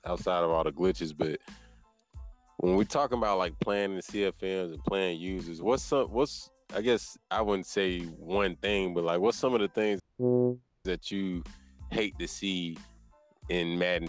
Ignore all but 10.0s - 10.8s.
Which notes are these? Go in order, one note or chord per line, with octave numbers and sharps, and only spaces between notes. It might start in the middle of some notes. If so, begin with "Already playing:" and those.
B2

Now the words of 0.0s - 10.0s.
outside of all the glitches, but when we're talking about like playing the CFMs and playing users, what's some what's I guess I wouldn't say one thing, but like what's some of the things